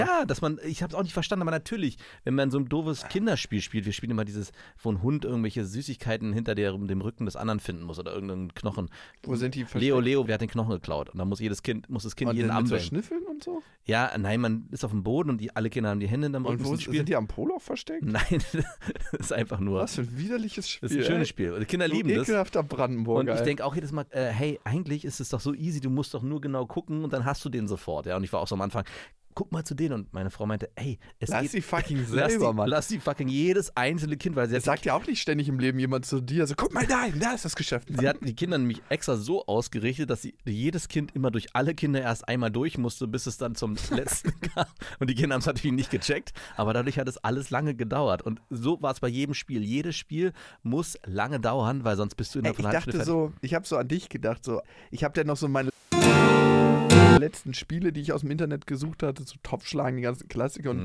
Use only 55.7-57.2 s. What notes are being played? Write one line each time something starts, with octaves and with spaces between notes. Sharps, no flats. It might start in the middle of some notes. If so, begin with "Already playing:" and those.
F4
D2 D3 A#3 G4
G2 F3 A#3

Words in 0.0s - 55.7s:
Ja, dass man, ich habe es auch nicht verstanden, aber natürlich, wenn man so ein doofes Kinderspiel spielt, wir spielen immer dieses, wo ein Hund irgendwelche Süßigkeiten hinter der, dem Rücken des anderen finden muss oder irgendeinen Knochen. Wo sind die Leo, Leo, wer hat den Knochen geklaut? Und dann muss jedes Kind, muss das Kind Und jeden mit so. Schnüffeln und so? Ja, nein, man ist auf dem Boden und die, alle Kinder haben die Hände in der Und Rücken wo sind spielen. die am Poloch versteckt? Nein, das ist einfach nur, Was für ein widerliches Spiel. das ist ein schönes. Spiel. Und die Kinder lieben das. ekelhafter Brandenburger. Und ich denke auch jedes Mal, äh, hey, eigentlich ist es doch so easy, du musst doch nur genau gucken und dann hast du den sofort. Ja, und ich war auch so am Anfang, guck mal zu denen. Und meine Frau meinte, ey, es Lass geht, die fucking lass selber, die, Mann. Lass die fucking jedes einzelne Kind, weil sie Es hat, sagt ja auch nicht ständig im Leben jemand zu dir, so guck mal dahin, da ist das Geschäft. sie hat die Kinder nämlich extra so ausgerichtet, dass sie jedes Kind immer durch alle Kinder erst einmal durch musste, bis es dann zum letzten kam. Und die Kinder haben es natürlich nicht gecheckt, aber dadurch hat es alles lange gedauert. Und so war es bei jedem Spiel. Jedes Spiel muss lange dauern, weil sonst bist du in Ey, der ich einer halben dachte so, ich habe so an dich gedacht, so, ich habe dann noch so meine